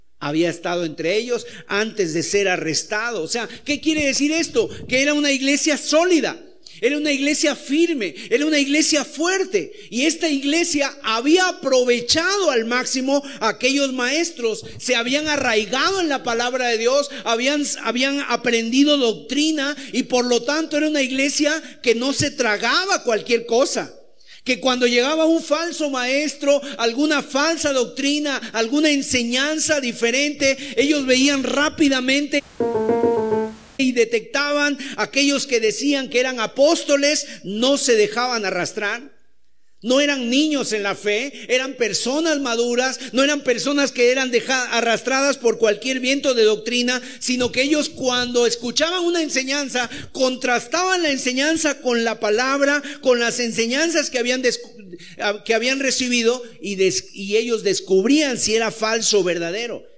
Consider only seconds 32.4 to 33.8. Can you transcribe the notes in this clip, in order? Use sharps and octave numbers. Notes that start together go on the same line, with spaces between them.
A#3
A3
A#3
A#3
A3
A3